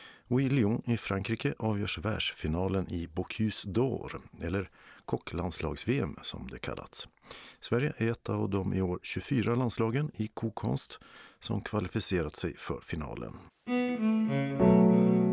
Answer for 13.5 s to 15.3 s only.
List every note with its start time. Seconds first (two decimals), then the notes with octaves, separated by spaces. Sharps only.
13.67 B3
13.98 A3
14.28 C#3
14.59 B2 F#3 A3
14.89 B2